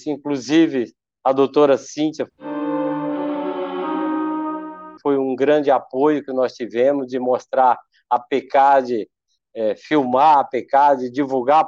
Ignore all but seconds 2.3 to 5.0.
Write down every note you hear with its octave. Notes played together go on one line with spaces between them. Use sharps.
D#3 D4 C5
F#3 C#4
D#4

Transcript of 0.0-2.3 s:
inclusive, a doutora Cíntia